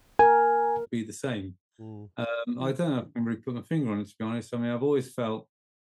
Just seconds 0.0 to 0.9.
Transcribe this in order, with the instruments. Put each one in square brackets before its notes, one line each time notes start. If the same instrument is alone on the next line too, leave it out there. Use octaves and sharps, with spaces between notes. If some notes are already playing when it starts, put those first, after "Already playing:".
[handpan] A#4 [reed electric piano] G#5